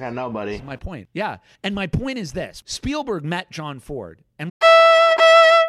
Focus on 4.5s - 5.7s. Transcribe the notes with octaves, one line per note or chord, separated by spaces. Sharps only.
E5
E5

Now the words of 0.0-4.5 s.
got nobody. my point. Yeah. And my point is this Spielberg met John Ford, and